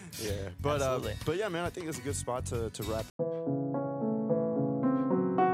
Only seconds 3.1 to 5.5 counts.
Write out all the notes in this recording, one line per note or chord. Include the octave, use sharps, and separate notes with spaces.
E3
C#3
C#4
A3
E3
C#3
C4
F#3
F#4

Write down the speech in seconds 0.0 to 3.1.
Yeah, but uh, but yeah, man, I think it's a good spot to, to wrap